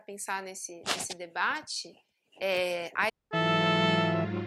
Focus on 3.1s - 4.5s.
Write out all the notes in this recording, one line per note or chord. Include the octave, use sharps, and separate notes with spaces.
G#2 E3 F#3 F4 A4 E5